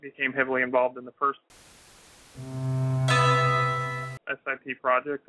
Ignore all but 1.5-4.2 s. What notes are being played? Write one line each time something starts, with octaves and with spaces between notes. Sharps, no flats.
C3
B3 E5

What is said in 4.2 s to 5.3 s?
SIP project,